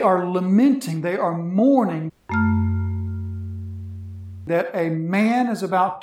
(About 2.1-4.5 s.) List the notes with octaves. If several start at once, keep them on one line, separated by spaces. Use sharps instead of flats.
F#2 A3 F6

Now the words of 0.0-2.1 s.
are lamenting, they are mourning